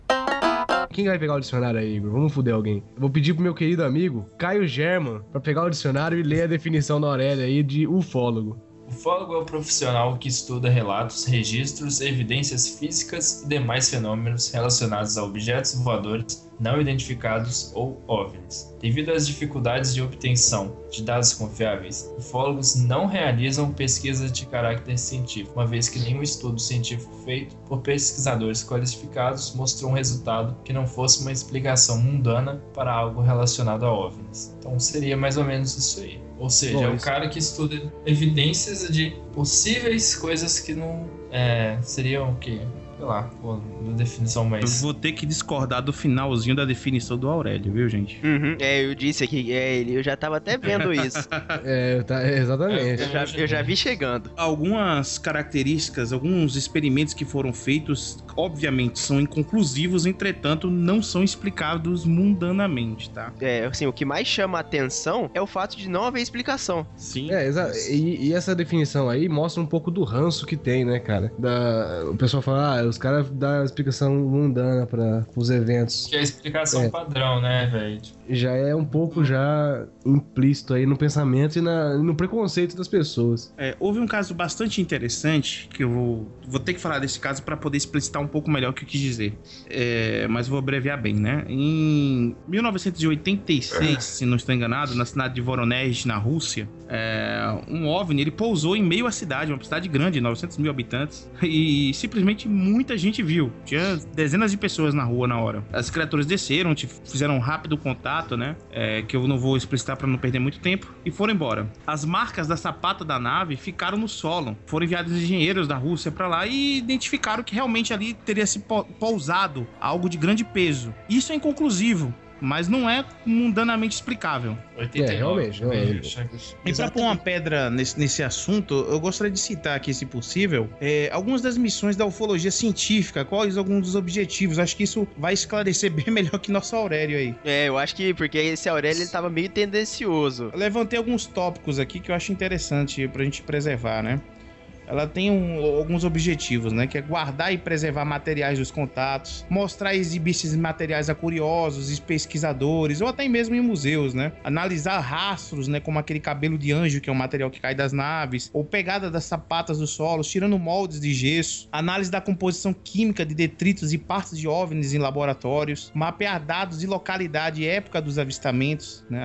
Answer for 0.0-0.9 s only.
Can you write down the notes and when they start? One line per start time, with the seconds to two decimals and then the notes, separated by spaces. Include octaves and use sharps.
0.10 C4 C5 G5 A#5
0.27 C#4 A#5
0.42 A#3 B3 E4 G#4
0.69 F#3 C4 F5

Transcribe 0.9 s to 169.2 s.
Quem vai pegar o dicionário aí, Igor? Vamos fuder alguém. Vou pedir pro meu querido amigo, Caio German, pra pegar o dicionário e ler a definição da Aurélia aí de ufólogo. Ufólogo é o profissional que estuda relatos, registros, evidências físicas e demais fenômenos relacionados a objetos voadores não identificados ou OVNIs. Devido às dificuldades de obtenção de dados confiáveis, ufólogos não realizam pesquisas de caráter científico, uma vez que nenhum estudo científico feito por pesquisadores qualificados mostrou um resultado que não fosse uma explicação mundana para algo relacionado a OVNIs. Então seria mais ou menos isso aí. Ou seja, Bom, é o isso- cara que estuda evidências de possíveis coisas que não é, seriam o quê? Sei lá, pô, na definição Eu mais. vou ter que discordar do finalzinho da definição do Aurélio, viu, gente? Uhum, é, eu disse aqui, é ele, eu já tava até vendo isso. É, tá, é, exatamente. Eu já, eu já vi chegando. Algumas características, alguns experimentos que foram feitos, obviamente são inconclusivos, entretanto, não são explicados mundanamente, tá? É, assim, o que mais chama a atenção é o fato de não haver explicação. Sim. É, exa e, e essa definição aí mostra um pouco do ranço que tem, né, cara? Da, o pessoal fala, ah, os caras dão explicação mundana para os eventos. Que é a explicação É. padrão, né, velho? Tipo, Já é um pouco já implícito aí no pensamento e na- no preconceito das pessoas. É, houve um caso bastante interessante que eu vou, vou ter que falar desse caso para poder explicitar um pouco melhor o que eu quis dizer. É, mas vou abreviar bem, né? Em 1986, se não estou enganado, na cidade de Voronezh, na Rússia, é, um OVNI ele pousou em meio à cidade, uma cidade grande, 900 mil habitantes, e simplesmente muita gente viu. Tinha dezenas de pessoas na rua na hora. As criaturas desceram, fizeram um rápido contato, né? É, que eu não vou explicitar para não perder muito tempo, e foram embora. As marcas da sapata da nave ficaram no solo. Foram enviados engenheiros da Rússia para lá e identificaram que realmente ali teria se pou- pousado algo de grande peso. Isso é inconclusivo. Mas não é mundanamente explicável. 89. É, realmente, realmente. Veja, chega- E pra pôr uma pedra nesse, nesse assunto, eu gostaria de citar aqui, se possível, é, algumas das missões da ufologia científica, quais alguns dos objetivos. Acho que isso vai esclarecer bem melhor que nosso Aurélio aí. É, eu acho que porque esse Aurélio ele tava meio tendencioso. Eu levantei alguns tópicos aqui que eu acho interessante pra gente preservar, né? Ela tem um- alguns objetivos, né? Que é guardar e preservar materiais dos contatos, mostrar e exibir esses materiais a curiosos e pesquisadores, ou até mesmo em museus, né? Analisar rastros, né? Como aquele cabelo de anjo, que é um material que cai das naves, ou pegada das sapatas dos solos, tirando moldes de gesso, análise da composição química de detritos e partes de OVNIs em laboratórios, mapear dados de localidade e época dos avistamentos, né?